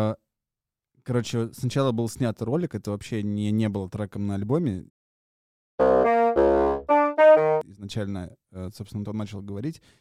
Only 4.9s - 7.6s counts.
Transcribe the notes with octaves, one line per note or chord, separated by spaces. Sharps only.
C2
A#3
C#2
D4
D#4
D#3